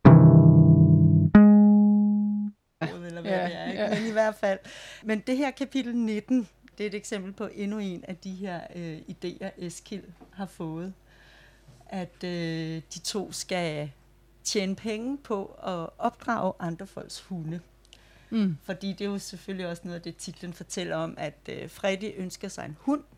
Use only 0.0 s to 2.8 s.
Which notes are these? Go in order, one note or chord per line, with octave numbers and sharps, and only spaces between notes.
G2 C3 D#3 E3
G#3